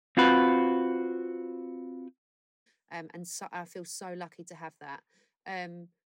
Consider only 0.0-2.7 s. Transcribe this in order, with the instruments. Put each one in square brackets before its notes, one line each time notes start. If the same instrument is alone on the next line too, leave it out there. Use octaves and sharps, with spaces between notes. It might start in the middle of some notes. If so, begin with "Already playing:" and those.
[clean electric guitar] C4 F4 F#4 B4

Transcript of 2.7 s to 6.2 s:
Um, and so I feel so lucky to have that. Um,